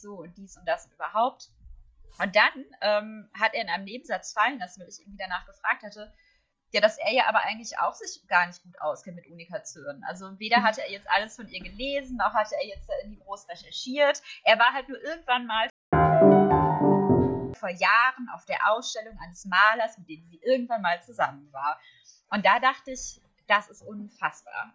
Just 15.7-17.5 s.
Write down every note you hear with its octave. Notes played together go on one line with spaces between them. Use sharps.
D#2 F5
E5
D3 G3
F#5
D#2 A5
A#5
D3 G3
A#5
F1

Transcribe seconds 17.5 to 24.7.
vor Jahren auf der Ausstellung eines Malers, mit dem sie irgendwann mal zusammen war. Und da dachte ich, das ist unfassbar.